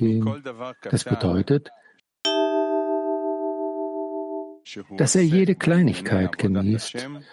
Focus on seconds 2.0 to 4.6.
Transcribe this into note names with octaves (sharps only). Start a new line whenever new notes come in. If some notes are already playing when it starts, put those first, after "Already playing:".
D#4 G4 E5 A5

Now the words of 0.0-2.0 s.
gehen. Das bedeutet,